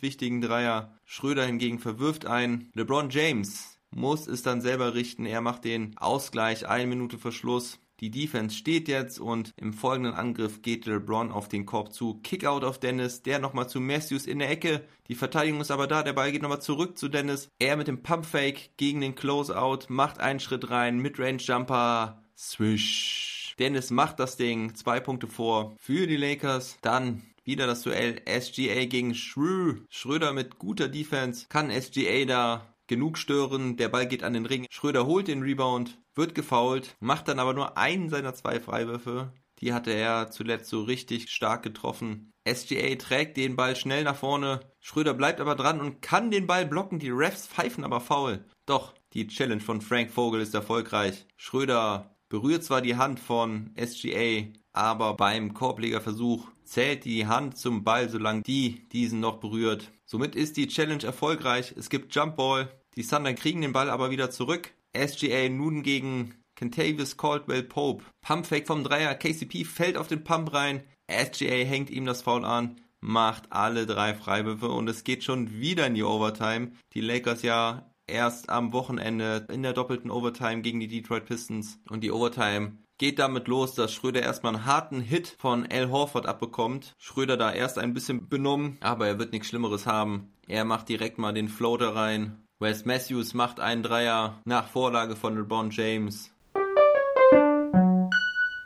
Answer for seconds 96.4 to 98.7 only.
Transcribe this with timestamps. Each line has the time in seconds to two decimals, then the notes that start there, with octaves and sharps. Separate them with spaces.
96.55 G4
96.77 D5
96.95 C#5
97.16 C5
97.32 D4
97.74 F#3
98.12 F#6